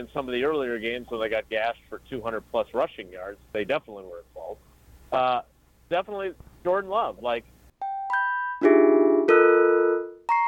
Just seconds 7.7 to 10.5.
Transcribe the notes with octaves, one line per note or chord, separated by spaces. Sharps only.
G5
B5 G6
D4 D#4 F4 G4 G#4 E5
F4 A4 A#4 D#5 E6 F#6
A#5 C#6 C7